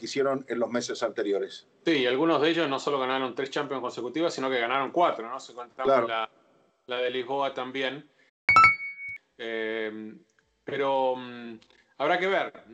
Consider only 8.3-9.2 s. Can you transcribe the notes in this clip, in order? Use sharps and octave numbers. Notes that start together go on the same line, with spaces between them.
C#7
E6
C#7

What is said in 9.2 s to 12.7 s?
Eh, pero mm, habrá que ver.